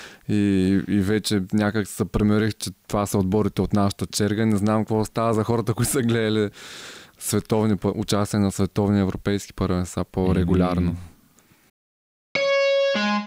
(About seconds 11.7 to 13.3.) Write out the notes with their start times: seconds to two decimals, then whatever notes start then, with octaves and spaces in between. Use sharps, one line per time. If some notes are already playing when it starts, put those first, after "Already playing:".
12.36 C#5
12.96 G#3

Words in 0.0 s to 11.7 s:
и, и вече някак се премерих, че това са отборите от нашата черга. Не знам какво става за хората, които са гледали световни, участие на световни европейски първенства по-регулярно.